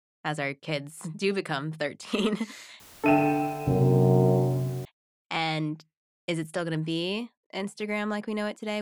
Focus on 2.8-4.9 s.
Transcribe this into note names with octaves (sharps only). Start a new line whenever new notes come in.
D3 A4 E5 G5 D#7 E7
F#2 C3 B3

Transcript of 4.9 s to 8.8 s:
and is it still going to be Instagram like we know it today?